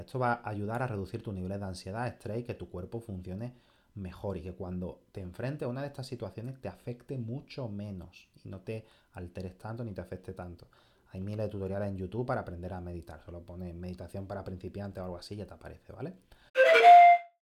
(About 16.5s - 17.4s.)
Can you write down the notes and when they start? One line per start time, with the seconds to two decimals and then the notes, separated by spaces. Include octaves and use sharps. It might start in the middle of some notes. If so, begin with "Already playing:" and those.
16.56 C5
16.65 E5
16.73 A#4
16.82 F5